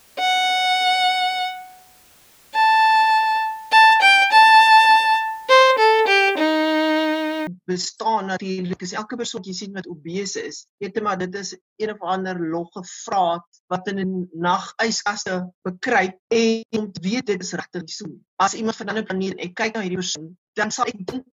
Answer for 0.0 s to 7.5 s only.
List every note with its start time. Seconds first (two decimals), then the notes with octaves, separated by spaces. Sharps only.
0.19 F#5
2.55 A5
3.72 A5
4.02 G5
4.32 A5
5.49 C5
5.78 A4
6.07 G4
6.37 D#4